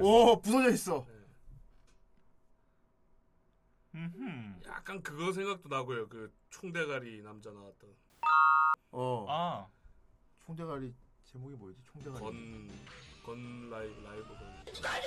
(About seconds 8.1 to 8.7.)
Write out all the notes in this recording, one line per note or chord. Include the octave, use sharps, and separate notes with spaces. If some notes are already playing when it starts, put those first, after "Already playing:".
A#5 C#6 D#6 F6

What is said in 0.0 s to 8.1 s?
오 부서져 있어. 네. 음. 약간 그거 생각도 나고요. 그 총대가리 남자 나왔던